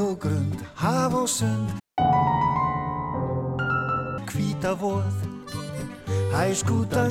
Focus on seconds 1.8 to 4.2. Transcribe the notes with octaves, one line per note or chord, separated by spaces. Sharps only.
F1 D#2 C#3 E3 F#5
B5
A#5
B5
C6
F#1 F2 C3
F6
E6
E6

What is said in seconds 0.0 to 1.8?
og grund, haf og sund,